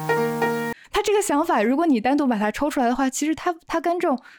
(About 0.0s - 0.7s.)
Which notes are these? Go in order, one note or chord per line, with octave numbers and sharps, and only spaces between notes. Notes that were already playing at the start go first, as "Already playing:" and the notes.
Already playing: D#3
A#4
A#3
A#3 A#4